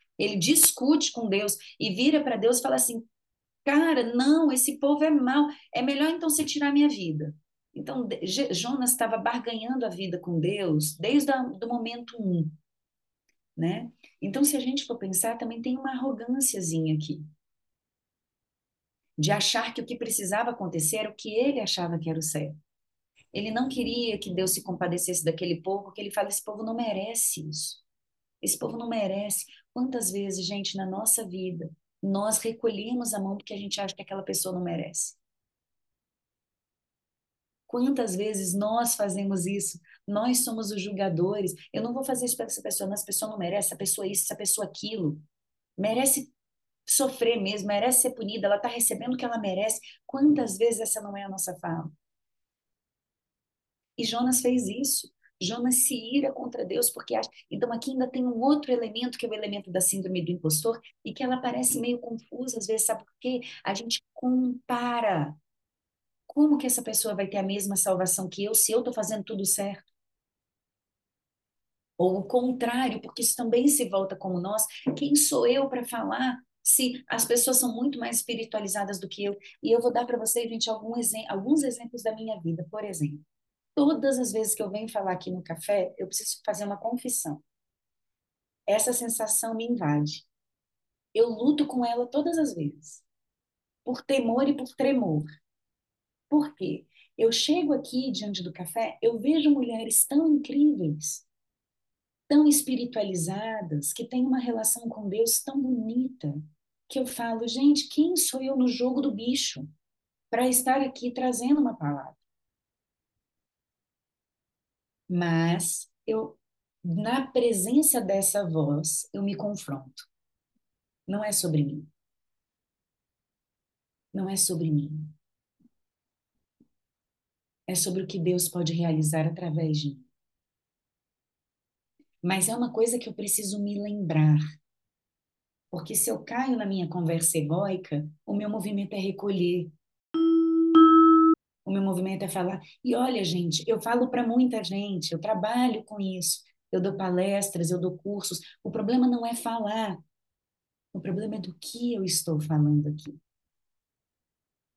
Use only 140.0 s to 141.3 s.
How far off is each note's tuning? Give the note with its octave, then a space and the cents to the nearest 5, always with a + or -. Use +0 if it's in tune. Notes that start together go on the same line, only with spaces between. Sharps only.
E4 -10
E4 -25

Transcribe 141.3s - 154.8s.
o meu movimento é falar. E olha, gente, eu falo para muita gente, eu trabalho com isso, eu dou palestras, eu dou cursos. O problema não é falar, o problema é do que eu estou falando aqui.